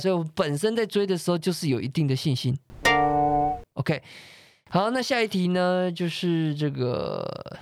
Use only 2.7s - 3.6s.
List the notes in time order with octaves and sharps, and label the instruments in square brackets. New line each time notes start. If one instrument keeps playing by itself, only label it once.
[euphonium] D3 [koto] A#4 D5 F5 [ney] F#5